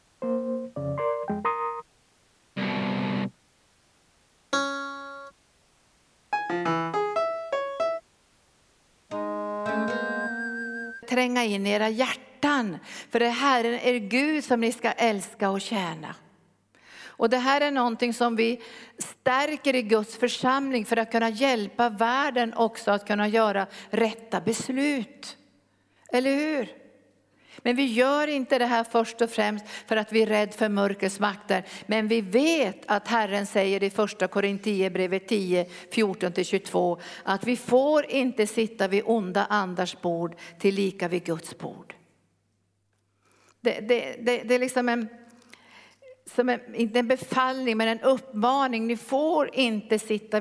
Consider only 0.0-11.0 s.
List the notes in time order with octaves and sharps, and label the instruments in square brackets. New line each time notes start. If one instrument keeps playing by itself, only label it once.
[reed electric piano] A#3 C5
F2 C#3 D5
A#4 D5 C6
F2 G#3 G5
A#4 A#5 C6 D#6
[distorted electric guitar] C2 B2
[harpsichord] C#4
[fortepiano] G#5
F3
E3
G#4
E5
C#5
E5
[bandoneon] G#3 [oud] D#4
[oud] A3 C#4 [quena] G6
[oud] A#3 B3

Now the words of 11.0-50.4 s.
tränga in i era hjärtan. För det här är Gud som ni ska älska och tjäna. Och det här är någonting som vi stärker i Guds församling för att kunna hjälpa världen också att kunna göra rätta beslut. Eller hur? Men vi gör inte det här först och främst för att vi är rädda för mörkrets makter. Men vi vet att Herren säger i första Korintierbrevet 10, 14-22 att vi får inte sitta vid onda andars bord till lika vid Guds bord. Det, det, det, det är liksom en som en, inte en befallning men en uppmaning. Ni får inte sitta,